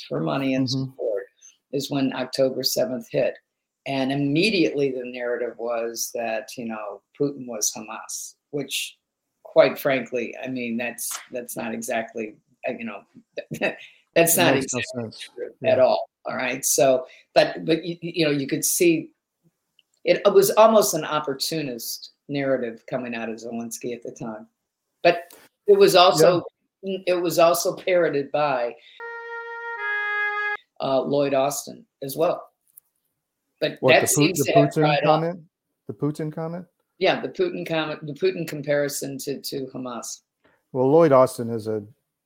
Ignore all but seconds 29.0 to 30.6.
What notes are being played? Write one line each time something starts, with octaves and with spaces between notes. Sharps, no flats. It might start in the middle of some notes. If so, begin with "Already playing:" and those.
Already playing: A#4
G#4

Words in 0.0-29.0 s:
for money and mm-hmm. support is when October 7th hit. And immediately the narrative was that, you know, Putin was Hamas, which quite frankly, I mean, that's that's not exactly, uh, you know, that's not exactly no true yeah. at all. All right. So, but, but, you, you know, you could see it, it was almost an opportunist narrative coming out of Zelensky at the time. But it was also it was also parroted by